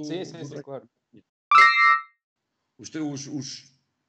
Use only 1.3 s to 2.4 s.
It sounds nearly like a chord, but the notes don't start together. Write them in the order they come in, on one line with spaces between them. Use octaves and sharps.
D6 E6 C7 A#6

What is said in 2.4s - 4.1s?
Os, os, os,